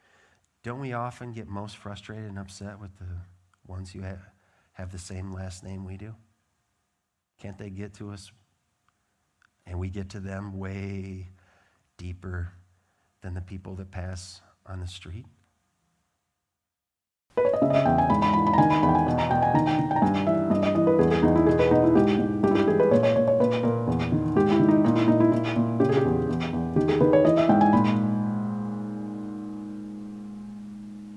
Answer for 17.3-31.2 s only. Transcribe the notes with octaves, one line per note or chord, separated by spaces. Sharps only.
B4
C#5
D#5
C#3 E5
D#5
E5
E2 G5
G#5
G#2 B5
B5
E3 B5
B5
A#5
D#3 G#5
B5
E2 B5
G5
G#5
B2
A#5
B2 G5
G#5
D#3 A#5
G5
D#3
G5
A#5
G2 G#5
E3 E5
G2 D#5
D#5
E3 D#5
B4
E2 G#4
G#4
E2 D#4
E4
B2 G#4
B4
B2 D#4
E4
G#2 G4
G#2
G2 G4
E4
G4
E3 G#4
B4
A#2 C#5
C#5
A#2 C#5
C#5
A#2 B4
A#2 A#4
E2
D#3
G#2 G4
E4
D#3
D#4
A#2 D#4
E4
A#2 D#4
E4
A#2 E4
A#2
C#3 G4
G#4
G4
E2
E2
E2
D#3 G4
G#4
D#3 B4
C#5
E3 D#5
E5
G#2 G5
G#5
A#2 B5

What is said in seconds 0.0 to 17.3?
Don't we often get most frustrated and upset with the ones who have the same last name we do? Can't they get to us and we get to them way deeper than the people that pass on the street.